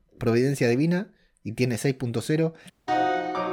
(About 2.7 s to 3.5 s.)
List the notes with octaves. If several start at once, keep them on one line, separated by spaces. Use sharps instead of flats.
F3 D#4 F#4 F#5
F#3 D#4 D6